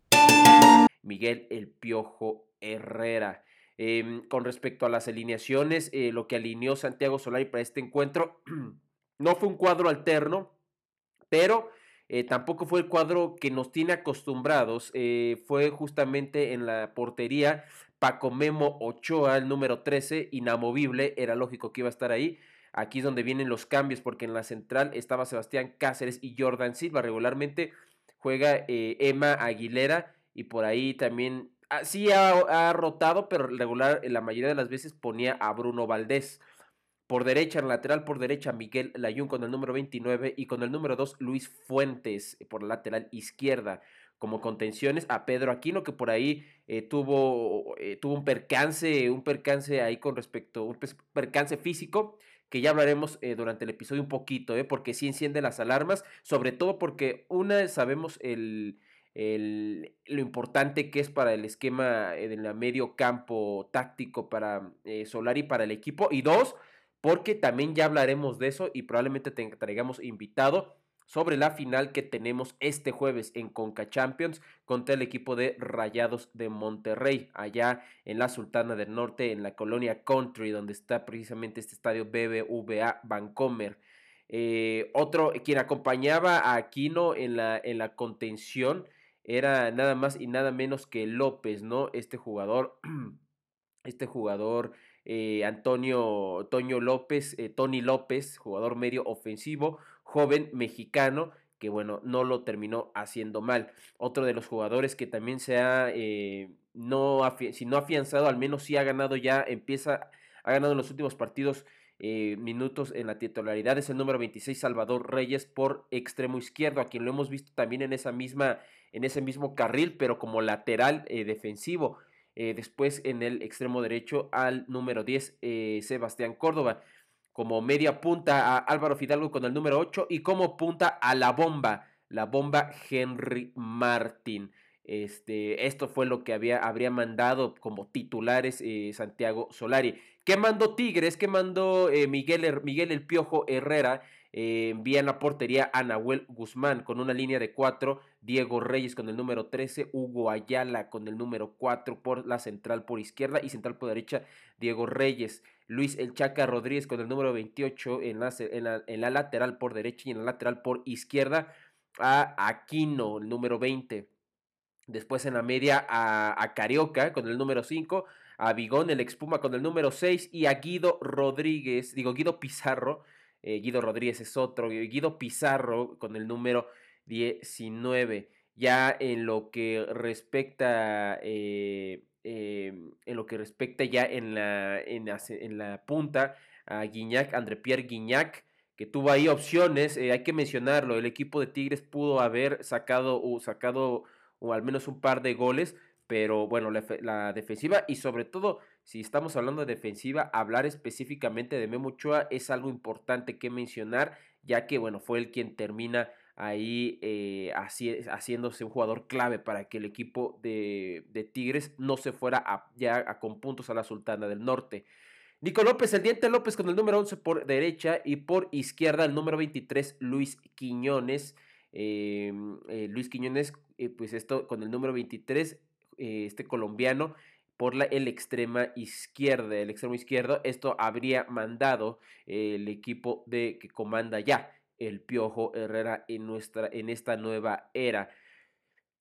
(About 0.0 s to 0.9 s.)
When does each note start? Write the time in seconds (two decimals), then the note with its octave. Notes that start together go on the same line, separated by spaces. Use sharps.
0.12 D4 A5
0.29 A5
0.45 A#3 A5
0.62 A#5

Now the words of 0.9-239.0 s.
Miguel El Piojo Herrera. Em, con respecto a las alineaciones, eh, lo que alineó Santiago Solari para este encuentro, No fue un cuadro alterno, pero eh, tampoco fue el cuadro que nos tiene acostumbrados. Eh, fue justamente en la portería Paco Memo Ochoa, el número 13, inamovible. Era lógico que iba a estar ahí. Aquí es donde vienen los cambios, porque en la central estaba Sebastián Cáceres y Jordan Silva. Regularmente juega Emma Aguilera y por ahí también. Ah, sí ha, rotado, pero regular, la mayoría de las veces ponía a Bruno Valdés. Por derecha, en lateral por derecha, Miguel Layún con el número 29 y con el número 2, Luis Fuentes eh, por la lateral izquierda. Como contenciones a Pedro Aquino, que por ahí eh, tuvo, eh, tuvo un percance, un percance ahí con respecto, un percance físico, que ya hablaremos durante el episodio un poquito, porque sí enciende las alarmas, sobre todo porque una sabemos el, el, lo importante que es para el esquema en el medio campo táctico para Solari, para el equipo, y dos, porque también ya hablaremos de eso y probablemente te traigamos invitado sobre la final que tenemos este jueves en Conca Champions contra el equipo de Rayados de Monterrey, allá en la Sultana del Norte, en la colonia Country, donde está precisamente este estadio BBVA Vancomer. Eh, otro, quien acompañaba a Aquino en la, en la contención era nada más y nada menos que López, ¿no? Este jugador, este jugador eh, Antonio Toño López, eh, Tony López, jugador medio ofensivo, joven mexicano, que bueno, no lo terminó haciendo mal. Otro de los jugadores que también se ha, eh, no, si no afianzado, al menos sí ha ganado ya, empieza, ha ganado en los últimos partidos minutos en la titularidad es el número 26 Salvador Reyes por extremo izquierdo, a quien lo hemos visto también en esa misma, en ese mismo carril, pero como lateral defensivo. Eh, después en el extremo derecho al número 10, eh, Sebastián Córdoba. Como media punta a Álvaro Fidalgo con el número 8 y como punta a la bomba, la bomba Henry Martín. Este, esto fue lo que había, habría mandado como titulares eh, Santiago Solari. ¿Qué mandó Tigres? ¿Qué mandó Miguel, Miguel El Piojo Herrera? eh, envían la portería a Nahuel Guzmán con una línea de 4, Diego Reyes con el número 13, Hugo Ayala con el número 4 por la central por izquierda y central por derecha, Diego Reyes. Luis El Chaca Rodríguez con el número 28 en la, en la, lateral por derecha y en la lateral por izquierda a Aquino, el número 20. Después en la media a, Carioca con el número 5, a Bigón el Expuma con el número 6 y a Guido Rodríguez, digo Guido Pizarro eh, Guido Rodríguez es otro, Guido Pizarro con el número 19. Ya en lo que respecta, eh, eh, en lo que respecta ya en la, en la, punta a Guiñac, André Pierre Guiñac, que tuvo ahí opciones, hay que mencionarlo, el equipo de Tigres pudo haber sacado, o sacado o al menos un par de goles, pero bueno, la, defensiva y sobre todo, si estamos hablando de defensiva, hablar específicamente de Memo Ochoa es algo importante que mencionar, ya que bueno, fue el quien termina ahí eh, haciéndose un jugador clave para que el equipo de, Tigres no se fuera ya con puntos a la Sultana del Norte. Nico López, el Diente López con el número 11 por derecha y por izquierda el número 23 Luis Quiñones. Eh, eh, Luis Quiñones, pues esto con el número 23 eh, este colombiano por la, el extrema izquierda, el extremo izquierdo. Esto habría mandado el equipo de que comanda ya el Piojo Herrera en, nuestra, en esta nueva era.